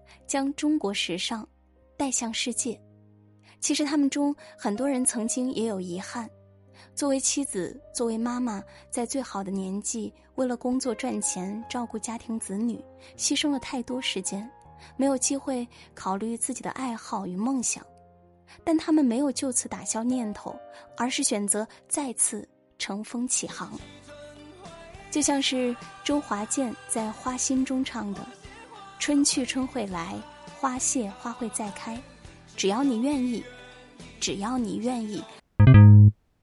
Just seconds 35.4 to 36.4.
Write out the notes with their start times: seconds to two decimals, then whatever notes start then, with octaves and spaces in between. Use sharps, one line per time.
35.60 G#2
35.67 C3
35.74 G#2